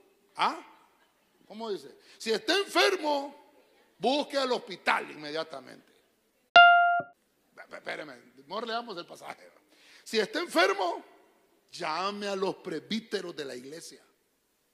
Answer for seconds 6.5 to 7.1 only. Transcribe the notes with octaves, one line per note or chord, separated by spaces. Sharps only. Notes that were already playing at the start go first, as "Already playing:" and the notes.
F5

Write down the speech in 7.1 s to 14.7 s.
Espéreme, mejor leamos el pasaje. Si está enfermo, llame a los presbíteros de la iglesia